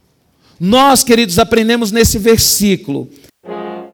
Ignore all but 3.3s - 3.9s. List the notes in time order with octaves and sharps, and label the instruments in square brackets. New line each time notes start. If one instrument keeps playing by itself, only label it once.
[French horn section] F#2 F3 G#3 G#4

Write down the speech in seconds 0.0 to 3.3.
Nós, queridos, aprendemos nesse versículo